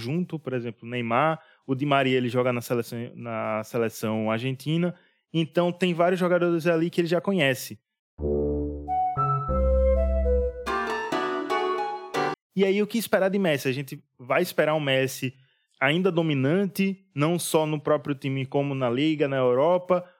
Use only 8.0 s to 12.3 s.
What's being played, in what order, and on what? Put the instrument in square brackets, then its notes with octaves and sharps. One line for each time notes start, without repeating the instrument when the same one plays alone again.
[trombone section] D2
[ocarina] F#5
[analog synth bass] C#3 [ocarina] E6
[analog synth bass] C2 [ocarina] C5
[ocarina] E5
B4
[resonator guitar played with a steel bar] A3 A#3 E4 F4 G4
A4 A#5
B3 D4 E4 F#4
A3 F#4 G#4 A4
G#5
A#2 D3 F#3 B3 G4 A#4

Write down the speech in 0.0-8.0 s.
junto, por exemplo, Neymar, o Di Maria ele joga na seleção, na seleção argentina, então tem vários jogadores ali que ele já conhece.